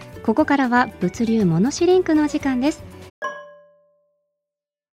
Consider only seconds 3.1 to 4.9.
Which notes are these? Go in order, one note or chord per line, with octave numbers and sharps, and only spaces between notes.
D5 C6